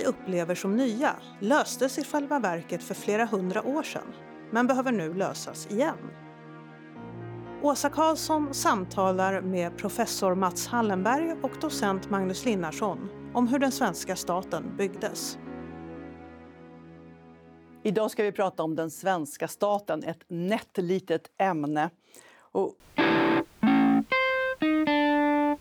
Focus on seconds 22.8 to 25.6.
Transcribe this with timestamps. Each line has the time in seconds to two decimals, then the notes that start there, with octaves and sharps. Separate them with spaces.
22.98 D4 E4 G4 B4
23.63 A3 C#4
24.12 C5
24.62 D#4
24.87 D4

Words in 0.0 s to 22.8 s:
upplever som nya löstes i själva verket för flera hundra år sedan, men behöver nu lösas igen. Åsa Karlsson samtalar med professor Mats Hallenberg och docent Magnus Linnarsson om hur den svenska staten byggdes. Idag ska vi prata om den svenska staten, ett nättlitet ämne. Och